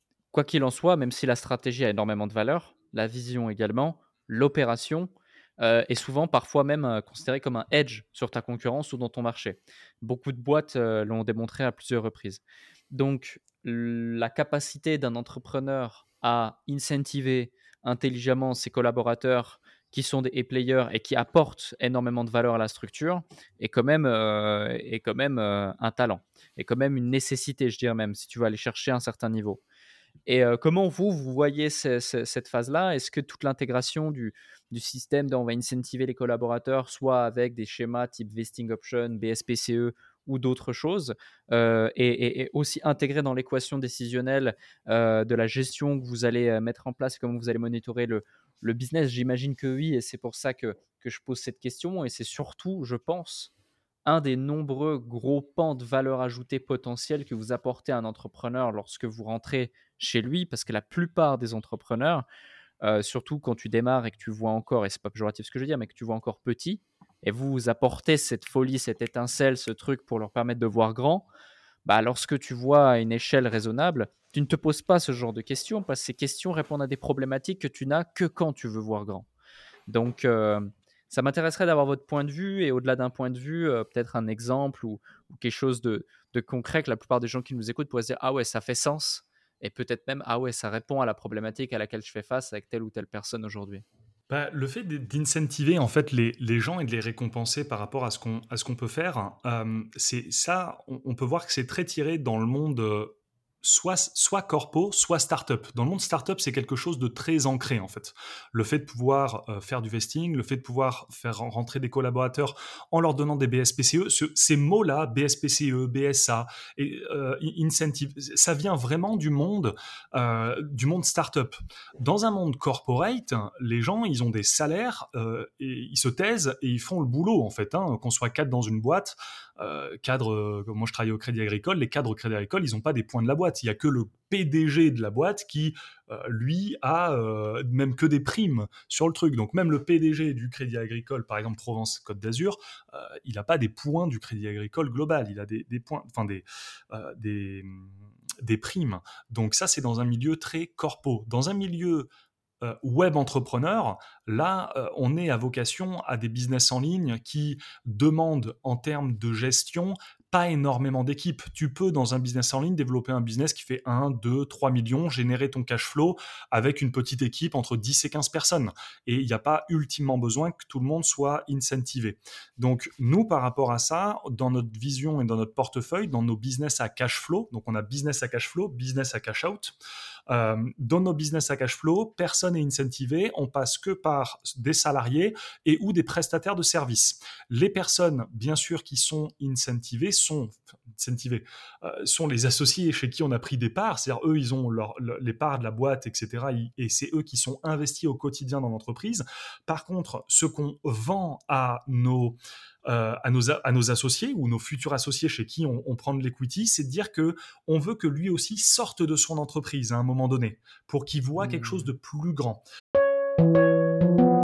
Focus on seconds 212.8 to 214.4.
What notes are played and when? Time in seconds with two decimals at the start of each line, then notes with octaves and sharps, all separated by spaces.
212.95 C#5
213.38 E3
213.55 C#5
214.01 F3
214.18 B3